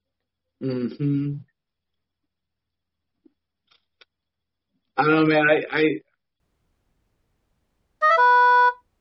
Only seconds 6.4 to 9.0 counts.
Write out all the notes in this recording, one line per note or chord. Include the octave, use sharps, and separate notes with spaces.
D#5
E5
B4